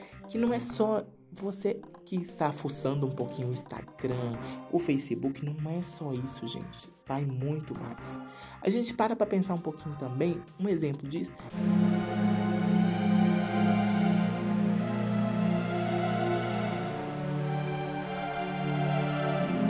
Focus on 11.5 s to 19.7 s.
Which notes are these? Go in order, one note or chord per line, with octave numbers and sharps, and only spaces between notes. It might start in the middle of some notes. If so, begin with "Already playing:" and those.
Already playing: A2 F3 G#3
F#5
G5
F#5
F5
A#2 F3 G#3
E5
F5
F#5
D3 F#3
G5
F5
E5
D5
C3 F3 G#3